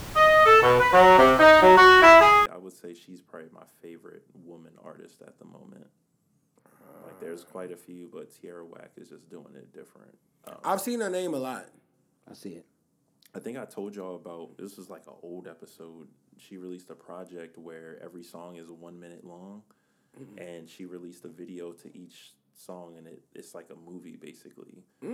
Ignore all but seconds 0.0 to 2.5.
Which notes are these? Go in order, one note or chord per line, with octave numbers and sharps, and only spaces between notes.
D#5
A4
B2
B4
F#3
C3
D#4
F#3
F#4
E4
G#4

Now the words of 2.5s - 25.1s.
I would say she's probably my favorite woman artist at the moment. Like there's quite a few, but Tierra Whack is just doing it different. Um, I've seen her name a lot. I see it. I think I told y'all about this was like an old episode. She released a project where every song is one minute long, and she released a video to each song, and it, it's like a movie basically.